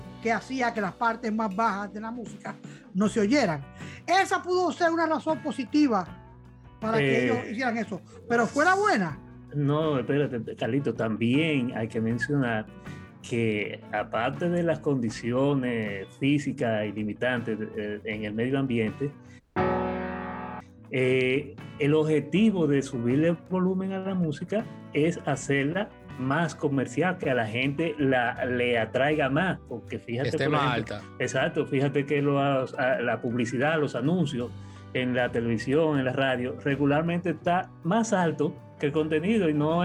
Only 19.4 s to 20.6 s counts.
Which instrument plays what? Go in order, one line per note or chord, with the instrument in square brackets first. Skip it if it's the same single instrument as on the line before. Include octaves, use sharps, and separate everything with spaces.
[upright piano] E1 E2 B2 F#3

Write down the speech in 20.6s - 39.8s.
eh, el objetivo de subirle el volumen a la música es hacerla más comercial, que a la gente la, le atraiga más, porque fíjate... Esté más alta. Exacto, fíjate que la publicidad, los anuncios en la televisión, en la radio, regularmente está más alto que el contenido y no